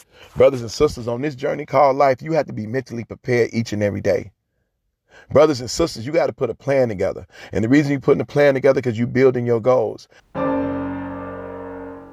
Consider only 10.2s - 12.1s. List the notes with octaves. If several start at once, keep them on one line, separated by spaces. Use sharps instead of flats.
F#1 C#3 C5 D5 A5 D6